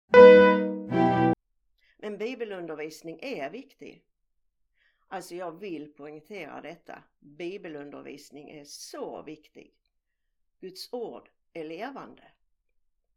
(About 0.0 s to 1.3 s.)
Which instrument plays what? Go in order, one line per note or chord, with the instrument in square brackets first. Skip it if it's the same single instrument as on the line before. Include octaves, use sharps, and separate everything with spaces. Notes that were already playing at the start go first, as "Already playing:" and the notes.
[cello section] G3 A#3 D#4 [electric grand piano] B4
[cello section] B2 F#3 B3 E4 G4